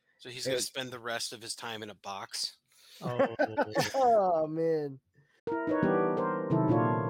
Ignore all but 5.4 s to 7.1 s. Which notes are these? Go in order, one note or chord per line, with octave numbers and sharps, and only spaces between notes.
E4 A#4
D#4 B4 C#5
E3 G3 B3 D4 G4
A#4 C5
C3 D#3 F#3 E4 A4
A#2 D4 F4 C#5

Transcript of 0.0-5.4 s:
so he's gonna spend the rest of his time in a box. Oh, oh man.